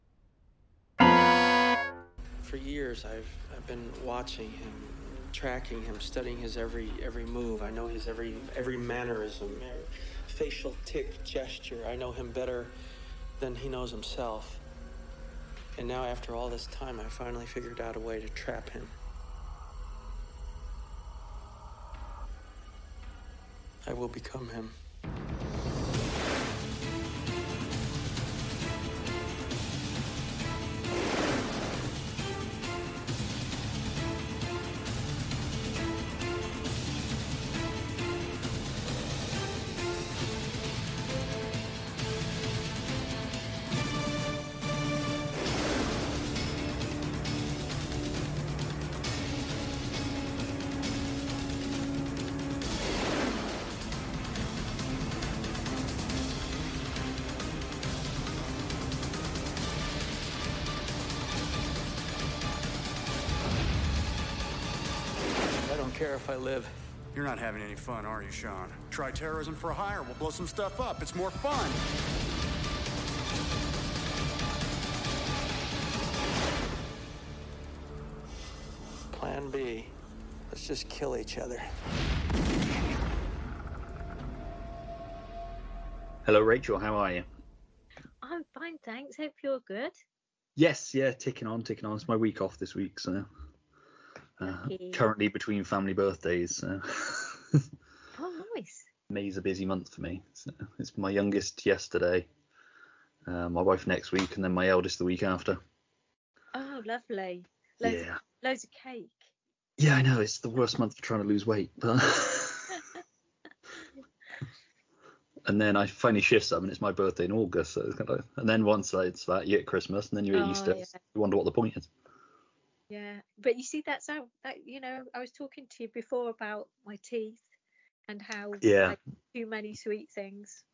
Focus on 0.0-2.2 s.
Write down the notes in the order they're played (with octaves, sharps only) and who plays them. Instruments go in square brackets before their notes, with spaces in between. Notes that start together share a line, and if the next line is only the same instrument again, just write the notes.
[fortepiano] F2 F3 [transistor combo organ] B3 [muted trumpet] C#5 [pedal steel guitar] F5 A#5 B5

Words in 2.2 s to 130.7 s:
for years, I've I've been watching him, tracking him, studying his every every move. I know his every every mannerism, every facial tick, gesture. I know him better than he knows himself. And now, after all this time, I finally figured out a way to trap him. I will become him. Live. You're not having any fun, are you, Sean? Try terrorism for hire. We'll blow some stuff up. It's more fun. Plan B. Let's just kill each other. Hello, Rachel, how are you? I'm fine, thanks. Hope you're good. Yes, yeah, ticking on, ticking on. It's my week off this week, so uh, currently between family birthdays. So. Oh, nice. May's a busy month for me. So it's my youngest yesterday, uh, my wife next week, and then my eldest the week after. Oh, lovely. Loads, Yeah. of, loads of cake. Yeah, I know it's the worst month for trying to lose weight, but. and then I finally shift some, and it's my birthday in August. So it's kind of, and then once it's that, you get Christmas, and then you get Oh, Easter. yeah. You wonder what the point is. Yeah, but you see, that's how that you know. I was talking to you before about my teeth and how Yeah. like, too many sweet things.